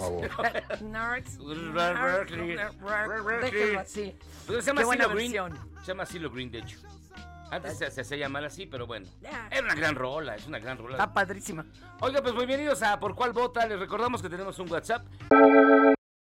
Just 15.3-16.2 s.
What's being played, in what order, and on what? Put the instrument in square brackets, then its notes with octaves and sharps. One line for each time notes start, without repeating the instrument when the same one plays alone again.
[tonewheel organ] C#4 A4 E5 G5